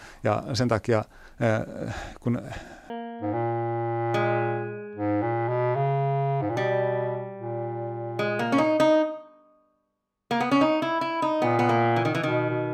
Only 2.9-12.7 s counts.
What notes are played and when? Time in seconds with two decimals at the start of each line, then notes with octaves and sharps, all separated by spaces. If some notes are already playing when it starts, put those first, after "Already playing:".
Already playing: A#3
3.22 G#2
3.33 A#2
4.14 G#3
4.95 G#2
5.22 A#2
5.48 B2
5.76 C#3
6.42 G#2
6.49 A#2
6.57 B2 G3
7.37 A#2
8.19 G#3
8.39 A#3
8.52 C#4
8.58 D#4
8.80 D#4
10.31 A#3
10.40 B3
10.51 C#4
10.61 D#4
10.82 E4
11.01 E4
11.22 D#4
11.42 A#2 B3
11.59 B3
11.69 A#3
11.96 E3
12.05 D#3
12.15 E3
12.23 B2 D#3
12.50 B2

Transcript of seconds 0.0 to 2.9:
ja sen takia, ää, kun,